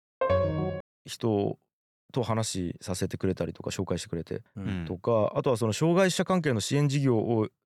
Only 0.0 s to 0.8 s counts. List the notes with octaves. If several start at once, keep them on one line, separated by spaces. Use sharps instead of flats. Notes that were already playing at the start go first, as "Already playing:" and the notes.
C5
F#2 C#5
D#3
F#3